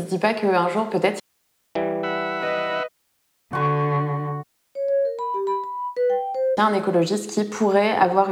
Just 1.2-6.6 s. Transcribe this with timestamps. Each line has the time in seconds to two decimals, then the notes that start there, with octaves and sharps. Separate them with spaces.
1.75 E3 G3
2.03 E5 F#5 B5
2.40 B4 D#5
3.53 D3 F#4 C#6
4.75 C#5
4.88 C#5
5.05 A#4
5.19 B5
5.34 G4
5.47 B5
5.64 B5
5.97 B4
6.10 G5
6.35 C5